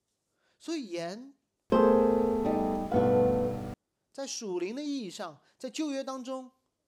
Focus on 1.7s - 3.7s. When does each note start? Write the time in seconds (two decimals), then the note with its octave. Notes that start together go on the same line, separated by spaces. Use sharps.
1.72 A3 B3 G#4 A#4 C5
2.45 G3 D#4
2.91 B1 G2 A3 B3 B4 F5